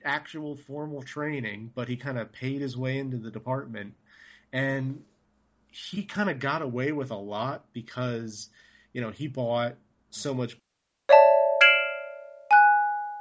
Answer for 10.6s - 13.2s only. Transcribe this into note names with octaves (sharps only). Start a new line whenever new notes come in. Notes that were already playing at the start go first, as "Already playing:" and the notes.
C#5 D5 E5 A5
F6 G#6 C7 D7 E7 F#7
G#5 F#6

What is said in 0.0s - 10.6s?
actual formal training, but he kind of paid his way into the department, and he kind of got away with a lot because you know he bought so much